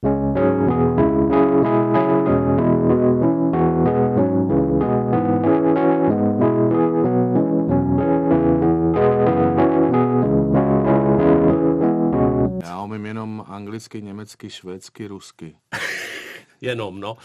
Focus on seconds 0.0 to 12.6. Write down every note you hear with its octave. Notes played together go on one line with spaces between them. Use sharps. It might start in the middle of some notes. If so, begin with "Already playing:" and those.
C#2 C#3 G#3 C#4
G#2 F#3 C#4 G#4
E2 B2 B3 G#4
C#2 C#3 G#3 E4
C#3 F#3 E4 G#4
B2 G#3 E4 G#4
C#3 F#3 C#4 E4 G#4
E2 B2 G#3 C#4 G#4
E2 B2 G#3 E4
B2 G#3 B3 F#4
E3 C#4 E4
E2 E3 B3 F#4
B2 G#3 B3 G#4
G#2 F#3 C#4
C#2 C#3 E3
B2 G#3 B3 G#4
G#2 E3 B3
E3 C#4 G#4
E3 C#4 F#4
G#2 G#3 B3
B2 G#3 E4 G#4
E3 B3 G#4
B2 F#3 B3
E3 G#3 C#4
E2 B2 F#3 C#4
E3 C#4 G#4
E2 C#3 E3
E2 E3 B3
B2 G#3 B3 G#4
F#2 C#3 E3 B3
E3 C#4 F#4
B2 B3 G#4
C#2 C#3 E3 G#3
C#2 C#3 G#3 C#4 F#4
C#2 C#3 G#3 C#4 E4
E2 C#3 E3 G#3 E4
E3 C#4 G#4
E3 G#3 B3
C#2 B2 G#3 C#4 F#4
F#3